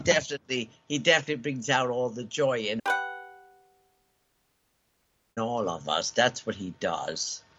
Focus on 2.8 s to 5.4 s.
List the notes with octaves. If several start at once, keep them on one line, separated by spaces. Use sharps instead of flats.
G4 B4 F#5